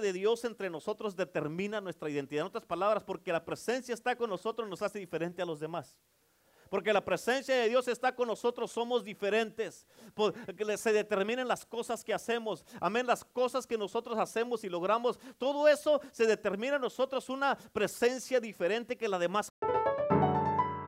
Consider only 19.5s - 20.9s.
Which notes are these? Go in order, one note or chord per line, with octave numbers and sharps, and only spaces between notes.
A4
B4
A4
C#5
D5
F#2 D3 G#3 A4
F#5
A5
A5
B5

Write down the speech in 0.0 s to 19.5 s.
de Dios entre nosotros determina nuestra identidad. En otras palabras, porque la presencia está con nosotros nos hace diferente a los demás porque la presencia de Dios está con nosotros, somos diferentes. Se determinen las cosas que hacemos, amén, las cosas que nosotros hacemos y logramos, todo eso se determina en nosotros una presencia diferente que la demás